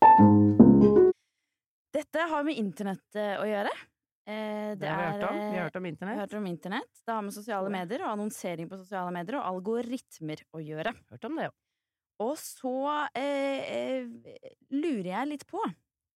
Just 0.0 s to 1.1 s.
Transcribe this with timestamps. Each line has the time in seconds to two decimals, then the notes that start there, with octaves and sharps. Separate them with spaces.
0.02 A5
0.18 G#2
0.60 C#2
0.81 G#3
0.96 F#4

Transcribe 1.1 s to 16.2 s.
Dette har med internett eh, å gjøre. Eh, Det har vi hørt om. Vi har eh, hørt om har internett. hørt om internett. Det har med sosiale medier og annonsering på sosiale medier og algoritmer å gjøre. Hørt om det, jo. Og så eh, eh, lurer jeg litt på